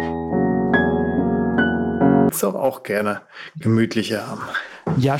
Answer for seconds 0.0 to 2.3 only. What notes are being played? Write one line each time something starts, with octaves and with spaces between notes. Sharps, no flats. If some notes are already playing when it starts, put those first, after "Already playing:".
Already playing: E2 A#6
C#3 F#3 A#3
E2 G#6
C#3 F#3 A#3
E2 F#6
C#3 F#3 A#3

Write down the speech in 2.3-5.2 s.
es doch auch gerne gemütlicher haben. Ja,